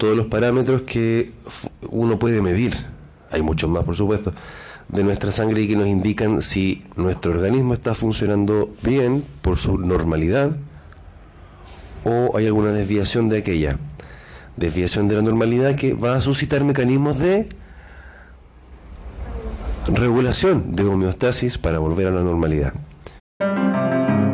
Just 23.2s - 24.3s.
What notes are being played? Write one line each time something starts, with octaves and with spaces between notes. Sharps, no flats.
G3 G#3
F3 C4
G3
C3
F3
C3
G#2 C#3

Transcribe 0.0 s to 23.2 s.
Todos los parámetros que uno puede medir, hay muchos más, por supuesto, de nuestra sangre y que nos indican si nuestro organismo está funcionando bien por su normalidad o hay alguna desviación de aquella. Desviación de la normalidad que va a suscitar mecanismos de regulación de homeostasis para volver a la normalidad.